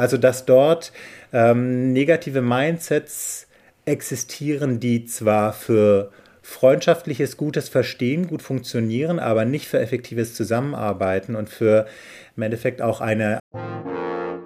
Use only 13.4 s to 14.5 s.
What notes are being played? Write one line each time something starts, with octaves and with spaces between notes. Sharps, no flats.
A2 D#3 F3 C4
F2 A#3 C#4